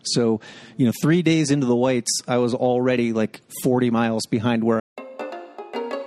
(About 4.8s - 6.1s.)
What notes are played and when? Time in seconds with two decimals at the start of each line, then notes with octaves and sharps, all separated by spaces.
4.98 C4
5.19 D4 C5
5.32 F4
5.58 G#4
5.73 B3 C#4 A#4
5.91 C#4 C#5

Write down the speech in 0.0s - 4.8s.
So you know three days into the whites i was already like 40 miles behind where